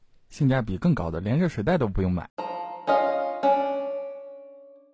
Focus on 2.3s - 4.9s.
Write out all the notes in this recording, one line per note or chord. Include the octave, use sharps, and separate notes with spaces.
F3 A#5
C#4 F4 D#5 F5
C#4 D4